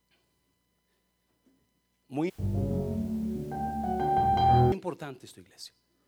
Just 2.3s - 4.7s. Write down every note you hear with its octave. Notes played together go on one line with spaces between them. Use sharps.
G1
C#3
F#2
D2
D2
F#3
D3
D2 G5
D2 G5
F#3 F#5
D3 G5
E1 G5
E1
G5
B2